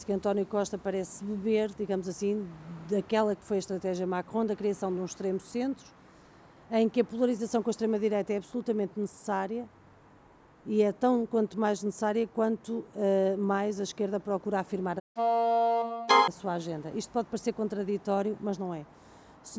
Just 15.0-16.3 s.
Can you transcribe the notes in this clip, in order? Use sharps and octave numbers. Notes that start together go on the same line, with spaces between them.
A#3
C4 G#4 A#4 G#5 C6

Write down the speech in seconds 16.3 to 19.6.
a sua agenda. Isto pode parecer contraditório, mas não é. Se